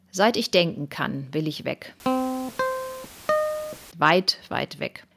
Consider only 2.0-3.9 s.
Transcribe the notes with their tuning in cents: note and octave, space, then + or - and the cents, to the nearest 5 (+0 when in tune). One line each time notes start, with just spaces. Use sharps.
C4 -20
C5 -10
D#5 -25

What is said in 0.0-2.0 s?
Seit ich denken kann, will ich weg.